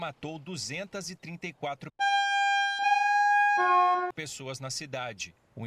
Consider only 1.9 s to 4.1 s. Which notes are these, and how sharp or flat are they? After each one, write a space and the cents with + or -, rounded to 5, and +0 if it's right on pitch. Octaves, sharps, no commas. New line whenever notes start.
G5 +35
G#5 -20
F#4 -45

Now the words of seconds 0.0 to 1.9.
matou 234